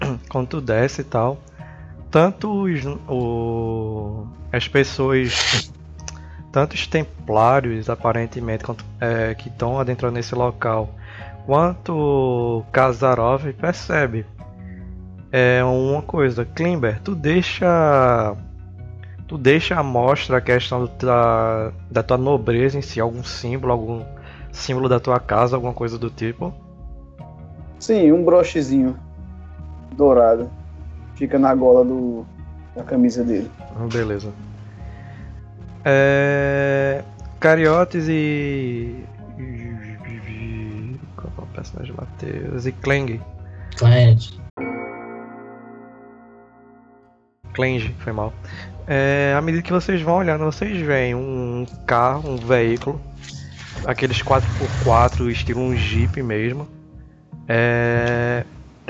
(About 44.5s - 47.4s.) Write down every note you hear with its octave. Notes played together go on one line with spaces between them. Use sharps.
A#1 C4 A#4 C#7